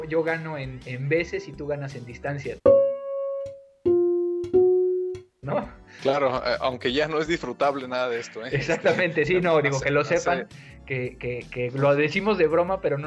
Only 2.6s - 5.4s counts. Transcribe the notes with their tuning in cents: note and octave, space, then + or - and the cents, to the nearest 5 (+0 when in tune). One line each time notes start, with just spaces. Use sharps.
C#5 -15
F4 +5
F#4 -20